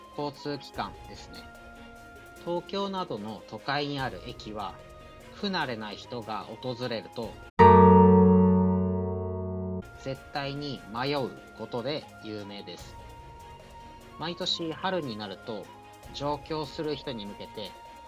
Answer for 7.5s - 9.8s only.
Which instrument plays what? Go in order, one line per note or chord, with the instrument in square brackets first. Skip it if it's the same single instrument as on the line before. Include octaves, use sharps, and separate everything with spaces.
[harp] F#2 A3 A#5 D6 B6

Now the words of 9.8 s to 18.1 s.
絶対に迷うことで有名です。毎年春になると上京する人に向けて